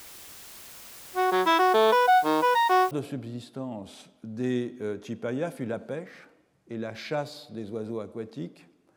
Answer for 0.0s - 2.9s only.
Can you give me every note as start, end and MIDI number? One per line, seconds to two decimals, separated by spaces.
1.16 1.28 66
1.32 1.41 54
1.46 1.55 64
1.59 1.73 66
1.74 1.89 57
1.92 2.06 71
2.07 2.18 78
2.25 2.42 51
2.42 2.55 71
2.55 2.65 82
2.69 2.83 66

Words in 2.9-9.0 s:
de subsistance des Chipaya fut la pêche, et la chasse des oiseaux aquatiques,